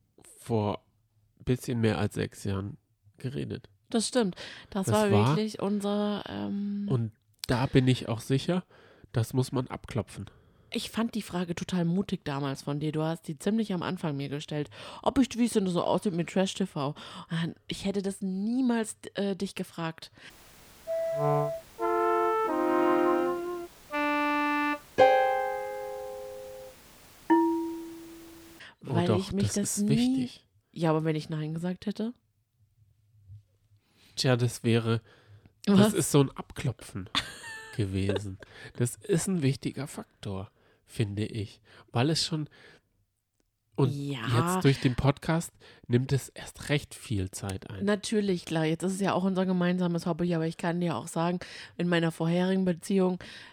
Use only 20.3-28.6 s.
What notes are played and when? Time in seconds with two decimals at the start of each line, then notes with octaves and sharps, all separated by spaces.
20.87 E5
21.14 D3
21.81 F4 A4
22.49 C4 D#4 F4
23.92 D4
24.98 G#4 C5 G5
27.30 E4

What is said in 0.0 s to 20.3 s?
vor ein bisschen mehr als sechs Jahren geredet. Das stimmt. Das, Das war, war- wirklich unser, ähm, Und da bin ich auch sicher, das muss man abklopfen. Ich fand die Frage total mutig damals von dir. Du hast die ziemlich am Anfang mir gestellt, ob ich, wie es denn so aussieht mit Trash TV. Ich hätte das niemals äh, dich gefragt,